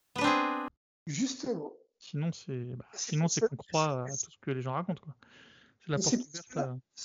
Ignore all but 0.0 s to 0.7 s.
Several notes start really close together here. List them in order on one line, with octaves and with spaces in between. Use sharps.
B3 B4 D4 C4 G#4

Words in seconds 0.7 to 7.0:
Justement. Sinon, c'est bah, sinon c'est qu'on croit à tout ce que les gens racontent. C'est la porte ouverte.